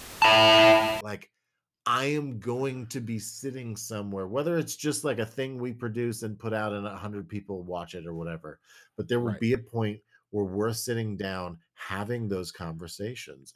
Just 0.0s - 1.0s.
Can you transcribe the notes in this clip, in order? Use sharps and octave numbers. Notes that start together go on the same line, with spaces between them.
E4 A5